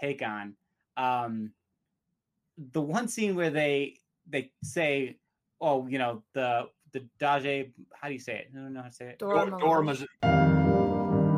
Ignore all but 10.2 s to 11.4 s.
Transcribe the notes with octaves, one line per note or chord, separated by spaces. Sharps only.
F2 D#3 G3 F5
G2 G3 A#3
G2 D#3 G3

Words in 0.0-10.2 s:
take on. Um, the one scene where they they say, "Oh, you know the the Dage." How do you say it? I don't know how to say it. Dora Dor- Milaje.